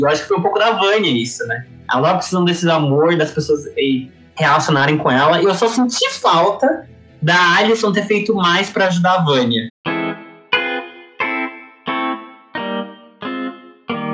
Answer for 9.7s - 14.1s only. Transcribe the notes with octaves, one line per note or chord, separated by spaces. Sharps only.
E3 G#3 C4 E4 A4
C4 F4 G#4 B4
C4 E4 A4 C5
A3 C4 E4 A4
G3 A#3 D#4
G#3 C4 F4
D#3 G3 A#3